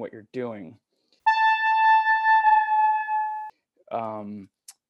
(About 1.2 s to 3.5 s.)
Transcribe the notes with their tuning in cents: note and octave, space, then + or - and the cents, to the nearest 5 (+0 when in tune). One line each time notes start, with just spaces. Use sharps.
A5 +0
A5 -40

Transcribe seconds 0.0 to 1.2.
what you're doing.